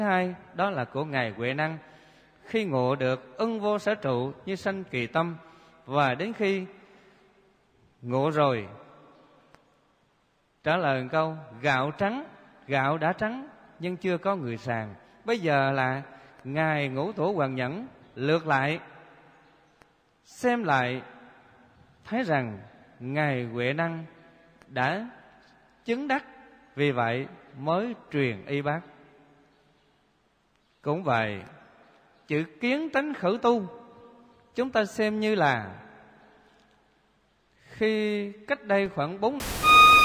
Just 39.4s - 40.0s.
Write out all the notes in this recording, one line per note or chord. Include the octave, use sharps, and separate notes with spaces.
D#6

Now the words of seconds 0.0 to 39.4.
hai, đó là của ngài huệ năng. Khi ngộ được ưng vô sở trụ như sanh kỳ tâm, và đến khi ngộ rồi, trả lời một câu, gạo trắng, gạo đã trắng, nhưng chưa có người sàng bây giờ là ngài ngũ tổ hoàng nhẫn lượt lại, xem lại, thấy rằng ngài huệ năng đã chứng đắc, vì vậy mới truyền y bác cũng vậy, chữ kiến tánh khử tu, chúng ta xem như là khi cách đây khoảng 4